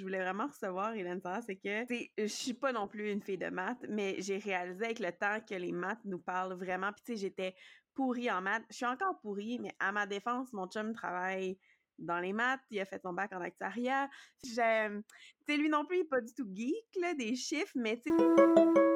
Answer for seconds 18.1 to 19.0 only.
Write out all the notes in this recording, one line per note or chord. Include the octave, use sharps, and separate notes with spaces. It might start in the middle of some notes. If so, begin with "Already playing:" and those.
Already playing: E4
B4
C#5
E5
C#5